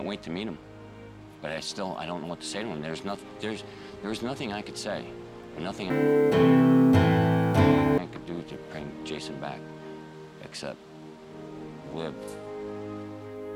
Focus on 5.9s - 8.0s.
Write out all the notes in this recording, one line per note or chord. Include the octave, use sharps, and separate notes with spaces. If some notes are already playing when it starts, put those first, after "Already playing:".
Already playing: D3 A3 C4 E4
C3 E3 A3 C4
A2 E3 C4 E4
D2 D3 A3 C4 E4